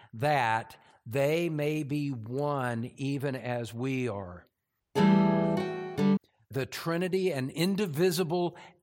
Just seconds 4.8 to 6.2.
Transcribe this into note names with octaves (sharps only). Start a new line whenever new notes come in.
E2 E3 G3 A3 G#4 A5
F#4 G5
D3 G3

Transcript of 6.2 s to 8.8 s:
The Trinity, an indivisible